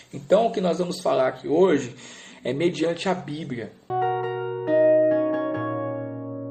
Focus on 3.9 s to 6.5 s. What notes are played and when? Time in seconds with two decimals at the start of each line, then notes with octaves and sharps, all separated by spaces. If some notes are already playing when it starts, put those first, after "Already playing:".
Already playing: B2 F#4 F#5
4.01 A#4 A#5
4.23 A#4 A#5
4.67 D#4 D#5
5.11 C#4 C#5
5.33 C#4 C#5
5.54 A#2 C#4 C#5